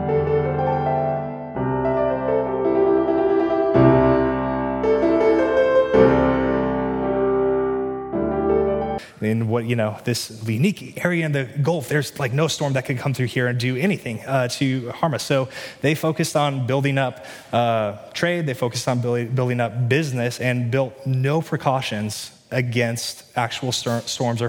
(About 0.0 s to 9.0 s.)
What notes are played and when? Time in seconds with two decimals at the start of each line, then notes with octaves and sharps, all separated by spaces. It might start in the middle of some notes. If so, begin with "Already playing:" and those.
Already playing: E2 D3 G3
0.09 A4
0.27 A4
0.45 C5
0.58 G5
0.66 A5
0.72 G5
0.86 E5
1.54 C2 C3 G3
1.85 E5
1.97 D5
2.10 C5
2.28 A4
2.46 G4
2.64 E4
2.75 G4
2.86 E4
2.97 G4
3.07 E4
3.18 G4
3.29 E4
3.40 G4
3.50 E4
3.74 C2 C3 G3 E4
4.83 A4
5.02 E4
5.20 A4
5.39 C5
5.57 C5
5.75 C5
5.93 C2 C3 E3 G3 A4
7.03 G4
8.13 D2 D3 G3 E4
8.31 G4
8.49 A4
8.67 D5
8.81 G5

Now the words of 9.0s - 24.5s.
in what you know, this unique area in the Gulf, there's like no storm that could come through here and do anything uh, to harm us. So they focused on building up uh, trade. They focused on building, building up business and built no precautions against actual storms or